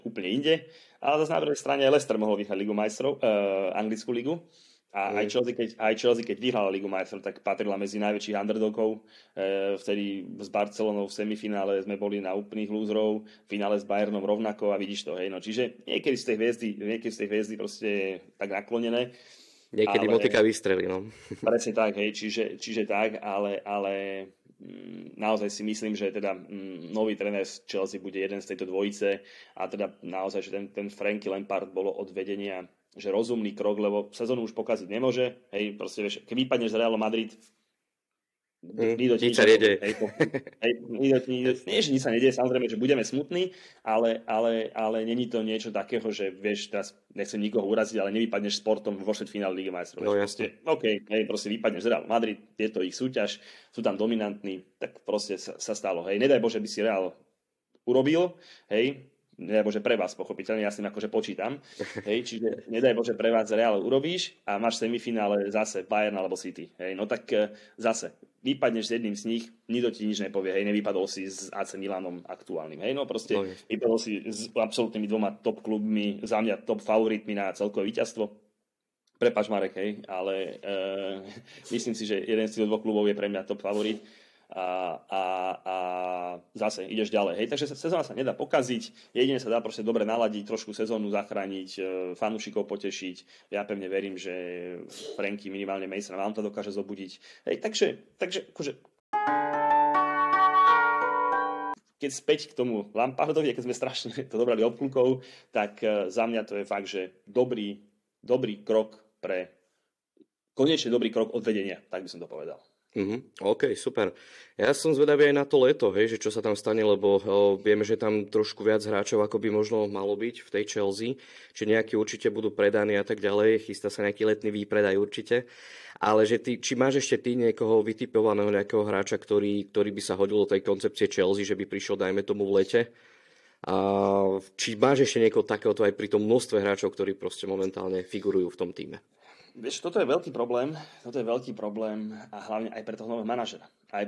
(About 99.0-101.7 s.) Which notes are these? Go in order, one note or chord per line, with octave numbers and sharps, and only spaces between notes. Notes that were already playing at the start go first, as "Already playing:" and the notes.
G#4
D3
A4
A5
F#4
F#4
A#4
B4
G5